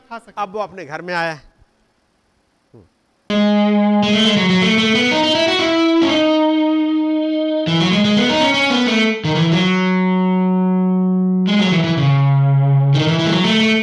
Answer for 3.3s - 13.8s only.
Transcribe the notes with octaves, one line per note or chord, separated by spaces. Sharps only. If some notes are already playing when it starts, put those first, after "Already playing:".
Already playing: G#3
G#3
A3
G#3
F#3
F#3
A3
A3
B3
D#4
D#4
E4
F#4
E4
C#4
D#4
E3
F#3
G#3
G#3
B3
D#4
C#4
C#4
B3
A3
D#3
E3
F#3
G#3
F#3
E3
E3
C#3
D#3
E3
E3
G#3
F#3
A3
A3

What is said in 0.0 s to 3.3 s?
खा सके। अब वो अपने घर में आया। हम्म।